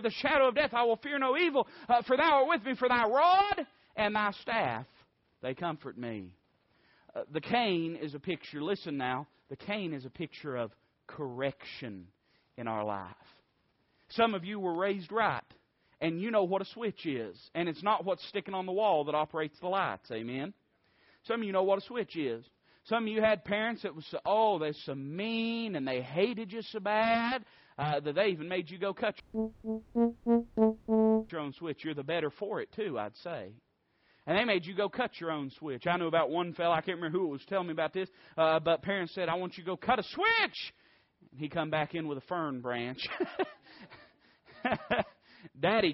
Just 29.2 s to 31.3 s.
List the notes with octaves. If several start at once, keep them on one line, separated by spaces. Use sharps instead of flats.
A3
A3
A#3
A#3
A3
A3